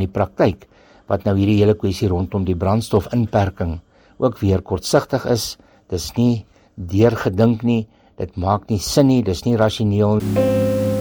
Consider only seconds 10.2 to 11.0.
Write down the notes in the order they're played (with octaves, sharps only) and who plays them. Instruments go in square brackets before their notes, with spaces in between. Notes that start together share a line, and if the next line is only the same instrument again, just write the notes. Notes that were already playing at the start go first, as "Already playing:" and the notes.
Already playing: [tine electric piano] G#2 F3 G#3 C#4 F#4
[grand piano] C4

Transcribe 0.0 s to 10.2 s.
die praktyk wat nou hierdie hele kwessie rondom die brandstofinperking ook weer kortsigtig is. Dis nie deurgedink nie. Dit maak nie sin nie, dis nie rasioneel